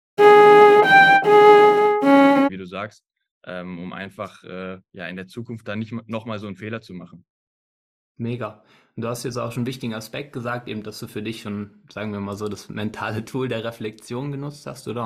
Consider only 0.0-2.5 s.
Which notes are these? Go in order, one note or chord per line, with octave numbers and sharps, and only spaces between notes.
G#4
G5
G#4
C#4